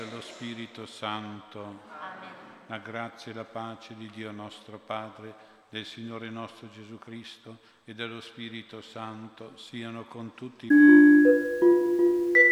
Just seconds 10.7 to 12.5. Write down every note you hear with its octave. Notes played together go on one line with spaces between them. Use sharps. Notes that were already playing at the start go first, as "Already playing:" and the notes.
Already playing: D4 G#6
F4
B4
F4
F4
B4 B6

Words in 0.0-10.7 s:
dello Spirito Santo. La grazia e la pace di Dio nostro Padre, del Signore nostro Gesù Cristo e dello Spirito Santo siano con tutti